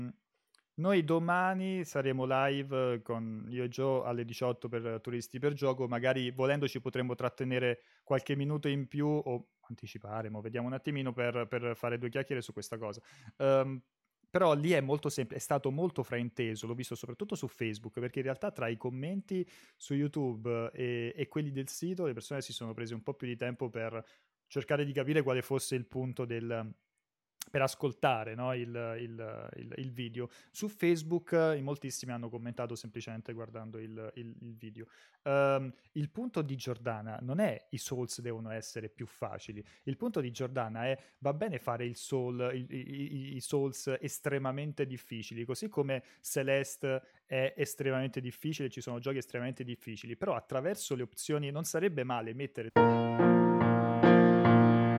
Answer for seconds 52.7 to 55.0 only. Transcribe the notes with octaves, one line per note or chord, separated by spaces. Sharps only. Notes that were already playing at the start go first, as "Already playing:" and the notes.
A#2 A#4
F3 A#3
A#2
F3 A#3
A#2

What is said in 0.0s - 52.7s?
mh, noi domani saremo live con io e Joe alle 18 per Turisti per Gioco, magari volendoci potremmo trattenere qualche minuto in più o anticipare, ma vediamo un attimino per, per, fare due chiacchiere su questa cosa. Um, però lì è molto semplice, è stato molto frainteso, l'ho visto soprattutto su Facebook, perché in realtà tra i commenti su YouTube e, e quelli del sito le persone si sono prese un po' più di tempo per cercare di capire quale fosse il punto del, per ascoltare no, il, il, il, il, video. Su Facebook in moltissimi hanno commentato semplicemente guardando il, video. Um, il punto di Giordana non è i Souls devono essere più facili, il punto di Giordana è va bene fare il soul, i, i, i Souls estremamente difficili, così come Celeste è estremamente difficile, ci sono giochi estremamente difficili, però attraverso le opzioni non sarebbe male mettere